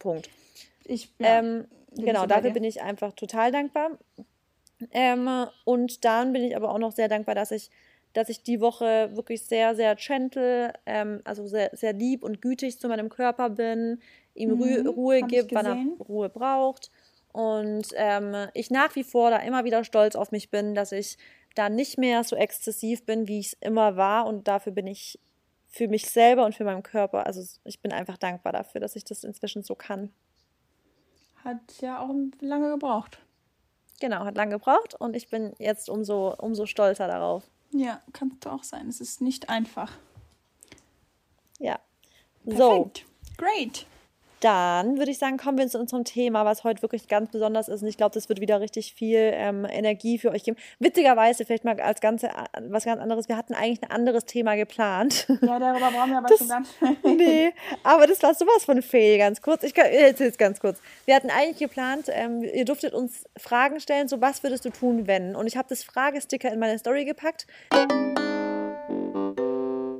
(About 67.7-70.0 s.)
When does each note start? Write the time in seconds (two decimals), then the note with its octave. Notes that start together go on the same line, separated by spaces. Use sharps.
67.71 C#4 G4 B4 C#5 G#5
67.90 G#2 C4 D5
68.16 G#2 D4
68.89 F#1
69.14 G2
69.38 C3 B4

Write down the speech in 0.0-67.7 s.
Punkt. Ich, ja, ähm, genau, dafür bin ich einfach total dankbar. Ähm, und dann bin ich aber auch noch sehr dankbar, dass ich dass ich die Woche wirklich sehr, sehr gentle, ähm, also sehr, sehr lieb und gütig zu meinem Körper bin, ihm mhm, Ruhe gebe, wann er Ruhe braucht. Und ähm, ich nach wie vor da immer wieder stolz auf mich bin, dass ich da nicht mehr so exzessiv bin, wie ich es immer war. Und dafür bin ich für mich selber und für meinen Körper, also ich bin einfach dankbar dafür, dass ich das inzwischen so kann. Hat ja auch lange gebraucht. Genau, hat lange gebraucht und ich bin jetzt umso, umso stolzer darauf. Ja, kannst du auch sein. Es ist nicht einfach. Ja. Perfekt. So. Great. Dann würde ich sagen, kommen wir zu unserem Thema, was heute wirklich ganz besonders ist. Und ich glaube, das wird wieder richtig viel ähm, Energie für euch geben. Witzigerweise, vielleicht mal als ganze was ganz anderes. Wir hatten eigentlich ein anderes Thema geplant. Ja, darüber brauchen wir aber das, schon ganz. nee, aber das war sowas von Fail, ganz kurz. Ich erzähle es ganz kurz. Wir hatten eigentlich geplant, ähm, ihr durftet uns Fragen stellen, so was würdest du tun, wenn? Und ich habe das Fragesticker in meine Story gepackt